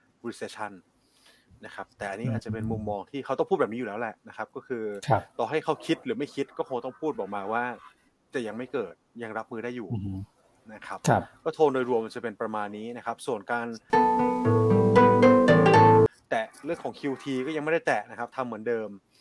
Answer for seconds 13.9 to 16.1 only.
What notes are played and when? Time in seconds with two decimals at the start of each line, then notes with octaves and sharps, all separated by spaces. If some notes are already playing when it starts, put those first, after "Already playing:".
13.93 B3 A4
14.19 B3
14.45 A2
14.70 G3
14.96 B3 B4
15.22 B3 C5
15.48 A1 D5
15.66 G4
15.73 A2 A4